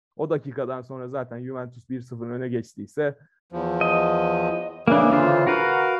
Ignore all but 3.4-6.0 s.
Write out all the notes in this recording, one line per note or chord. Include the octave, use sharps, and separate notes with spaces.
E2 F3
D#5
C#3 E3 A#3 D4
D3 F4 C5
F#4 A#4 B4 F5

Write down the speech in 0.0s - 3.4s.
O dakikadan sonra zaten Juventus 1-0 öne geçtiyse